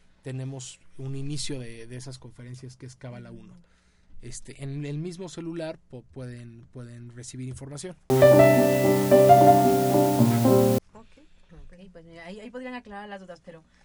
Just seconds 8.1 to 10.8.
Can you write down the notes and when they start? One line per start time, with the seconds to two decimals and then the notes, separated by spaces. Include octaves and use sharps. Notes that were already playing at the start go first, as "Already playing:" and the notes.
Already playing: C3
8.22 D5
8.31 G3 D4
8.39 E5
8.57 C3
8.84 G3 D4
9.11 C3 D5
9.29 F5
9.37 G3 D4
9.47 F5
9.65 C3
9.91 G3 D4
10.19 A#2
10.45 G3 C4